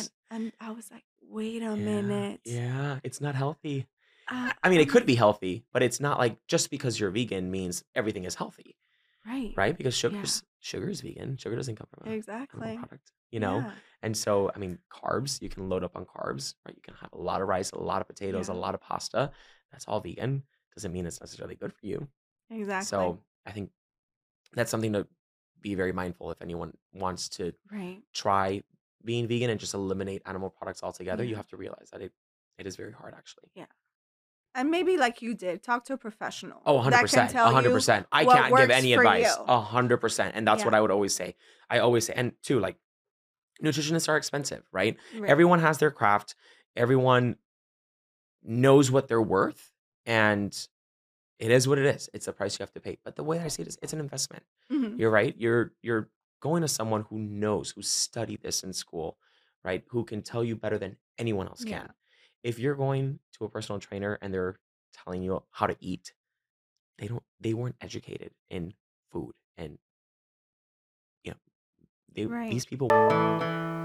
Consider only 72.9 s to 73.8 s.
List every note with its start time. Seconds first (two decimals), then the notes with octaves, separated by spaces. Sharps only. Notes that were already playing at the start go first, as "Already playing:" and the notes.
Already playing: A2 A4 D5
73.10 E3
73.41 E3